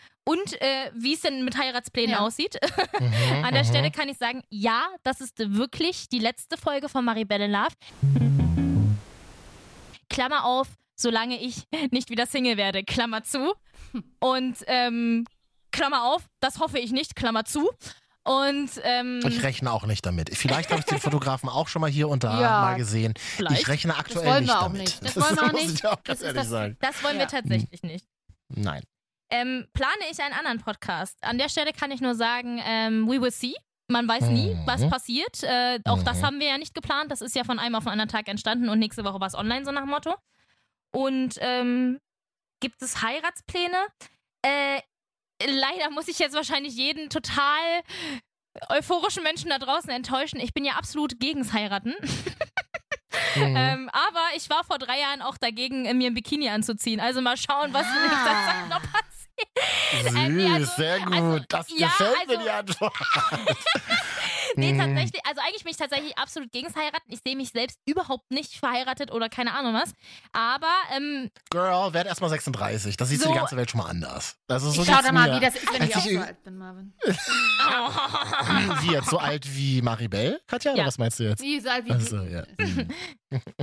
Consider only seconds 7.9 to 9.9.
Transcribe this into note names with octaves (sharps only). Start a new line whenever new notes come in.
C#3
B3
C#3 A#3
E2 B3
E2 C#4
G#2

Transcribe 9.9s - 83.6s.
Klammer auf, solange ich nicht wieder Single werde, Klammer zu. Und ähm, Klammer auf, das hoffe ich nicht, Klammer zu. Und ähm, Ich rechne auch nicht damit. Vielleicht habe ich den Fotografen auch schon mal hier und da Ja, mal gesehen. vielleicht. Ich rechne aktuell nicht damit. nicht. Das wollen wir auch nicht. auch Das wollen wir tatsächlich nicht. Nein. Ähm, plane ich einen anderen Podcast. An der Stelle kann ich nur sagen, ähm, we will see. Man weiß nie, Mhm. was passiert. Äh, auch das Mhm. haben wir ja nicht geplant. Das ist ja von einem auf den anderen Tag entstanden und nächste Woche war es online, so nach dem Motto. Und ähm, gibt es Heiratspläne? Äh, leider muss ich jetzt wahrscheinlich jeden total euphorischen Menschen da draußen enttäuschen. Ich bin ja absolut gegens Heiraten. Mhm. Ähm, aber ich war vor drei Jahren auch dagegen, äh, mir ein Bikini anzuziehen. Also mal schauen, was nächster Zeit noch passiert. Süß, äh, nee, also- sehr gut. also, das ja, gefällt mir also- die Antwort. Nee, Mhm. tatsächlich, also eigentlich bin ich tatsächlich absolut gegens Heiraten. Ich sehe mich selbst überhaupt nicht verheiratet oder keine Ahnung was. Aber ähm, Girl, werd erst mal 36. Das siehst du So- die ganze Welt schon mal anders. Das ist so Ich schau da mal, wie das ist, wenn ich auch ich- so alt bin, Marvin. Wie jetzt? So alt wie Maribel, Katja? Oder Ja. was meinst du jetzt? Wie so alt wie Also, du. ja.